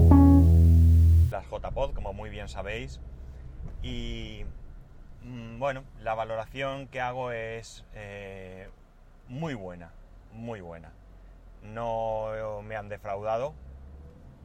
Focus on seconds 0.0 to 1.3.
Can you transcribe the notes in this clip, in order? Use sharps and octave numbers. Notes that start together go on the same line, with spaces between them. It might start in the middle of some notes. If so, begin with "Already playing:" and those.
Already playing: E2 B2
C#4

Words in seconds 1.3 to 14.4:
las JPod, como muy bien sabéis. Y mm, bueno, la valoración que hago es eh, muy buena, muy buena. No me han defraudado